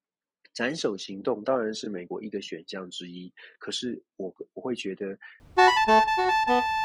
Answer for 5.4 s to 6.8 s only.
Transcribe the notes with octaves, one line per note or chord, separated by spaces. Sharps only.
F#4 A5
B5
A5
A3 A5
A5
F#4
A5
B3 A5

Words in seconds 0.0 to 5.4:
斩首行动当然是美国一个选项之一，可是我我会觉得。